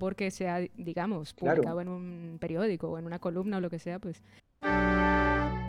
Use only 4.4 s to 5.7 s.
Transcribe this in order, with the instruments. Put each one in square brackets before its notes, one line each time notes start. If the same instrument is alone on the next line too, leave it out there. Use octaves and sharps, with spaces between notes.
[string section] B1 F#3 A4 [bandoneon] D4 [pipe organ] G4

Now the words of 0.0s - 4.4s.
porque sea, digamos, publicado en un periódico o en una columna o lo que sea, pues,